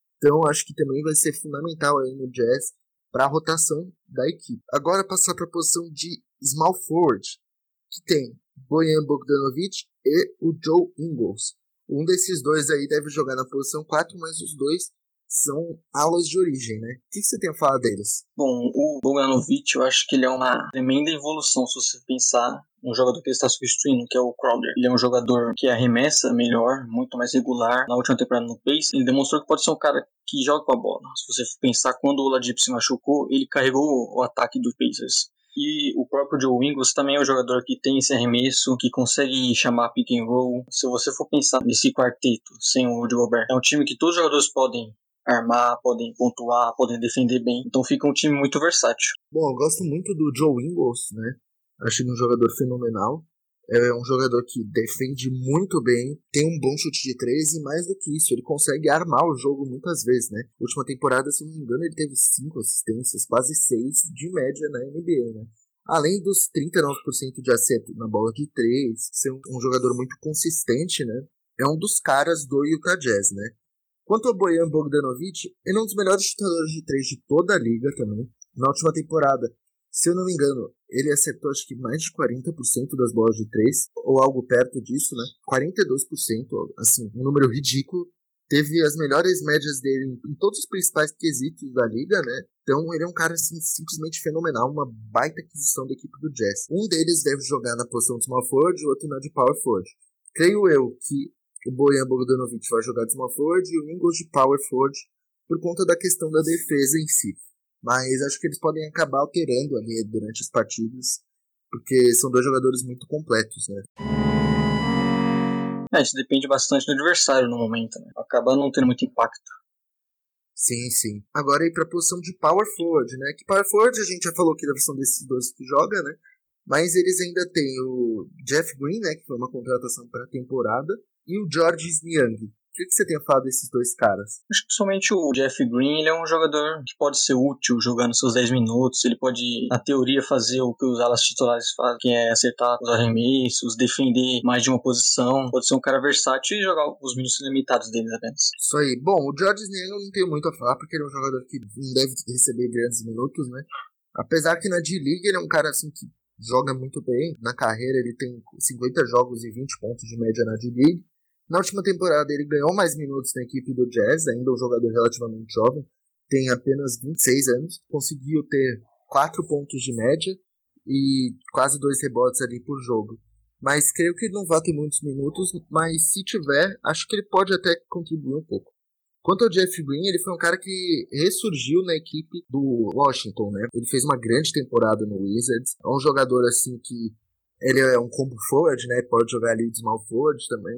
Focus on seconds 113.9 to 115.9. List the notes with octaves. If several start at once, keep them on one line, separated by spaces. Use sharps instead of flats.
D2 C3 D#3 G#3 B5
C#3 F#3 A#3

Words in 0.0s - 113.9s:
Então acho que também vai ser fundamental aí no Jazz para a rotação da equipe. Agora passar para a posição de small forward, que tem Bojan Bogdanovic e o Joe Ingles. Um desses dois aí deve jogar na posição 4, mas os dois são alas de origem, né? O que você tem a falar deles? Bom, o Bogdanovic, eu acho que ele é uma tremenda evolução se você pensar um jogador que ele está substituindo, que é o Crowder. Ele é um jogador que arremessa melhor, muito mais regular. Na última temporada no Pace, ele demonstrou que pode ser um cara que joga com a bola. Se você pensar, quando o Oladipo se machucou, ele carregou o ataque do Pacers. E o próprio Joe Ingles também é um jogador que tem esse arremesso, que consegue chamar pick and roll. Se você for pensar nesse quarteto sem o Joe Gobert, é um time que todos os jogadores podem armar, podem pontuar, podem defender bem. Então fica um time muito versátil. Bom, eu gosto muito do Joe Ingles, né? Acho ele um jogador fenomenal. É um jogador que defende muito bem, tem um bom chute de três e mais do que isso, ele consegue armar o jogo muitas vezes, né? Última temporada, se não me engano, ele teve cinco assistências, quase seis de média na NBA, né? Além dos 39% de acerto na bola de três, ser um, jogador muito consistente, né? É um dos caras do Utah Jazz, né? Quanto ao Bojan Bogdanovic, ele é um dos melhores chutadores de três de toda a liga também. Na última temporada, se eu não me engano, ele acertou acho que mais de 40% das bolas de três, ou algo perto disso, né? 42%, assim, um número ridículo. Teve as melhores médias dele em todos os principais quesitos da liga, né? Então ele é um cara assim, simplesmente fenomenal, uma baita aquisição da equipe do Jazz. Um deles deve jogar na posição de small forward, o outro na de power forward. Creio eu que o Bojan Bogdanovic vai jogar de small forward e o Ingles de power forward por conta da questão da defesa em si. Mas acho que eles podem acabar alterando ali durante as partidas, porque são dois jogadores muito completos, né?